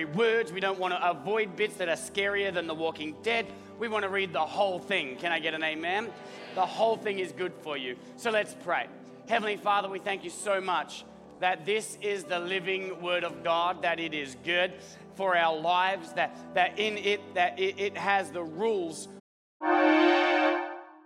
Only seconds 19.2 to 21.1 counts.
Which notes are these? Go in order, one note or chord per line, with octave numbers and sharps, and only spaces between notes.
D#4 F4 C#5 F#5 G5 A5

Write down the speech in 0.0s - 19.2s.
words. We don't want to avoid bits that are scarier than The Walking Dead. We want to read the whole thing. Can I get an amen? The whole thing is good for you. So let's pray. Heavenly Father, we thank you so much that this is the living word of God, that it is good for our lives, that, that in it, that it, it has the rules